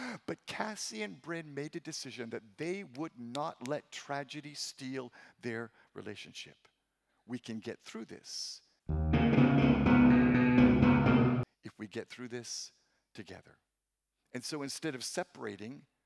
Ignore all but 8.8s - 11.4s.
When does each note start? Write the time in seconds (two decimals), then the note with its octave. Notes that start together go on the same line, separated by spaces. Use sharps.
8.89 D#2
9.13 C#3 A#3
9.33 A#3
9.37 C#3 B3
9.58 A#3
9.62 C#2 B3
9.85 C#2 B3
10.10 B2
10.34 B2
10.58 C#2 B3
10.82 C#2 B3
11.06 B2 A#3